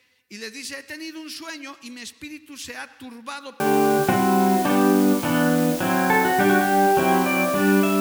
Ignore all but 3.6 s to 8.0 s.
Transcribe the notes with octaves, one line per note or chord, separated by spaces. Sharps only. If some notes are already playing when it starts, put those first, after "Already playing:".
Already playing: D3 A3 D4 G4
G3 C4 E4 F#4
G3 B3 D4 G4
E3 B3 D4
F#3 C4 E4
A4
F#4
G3 D4 G4
F#4
G4
F#3 C4 E4
D5
G3 D4
E5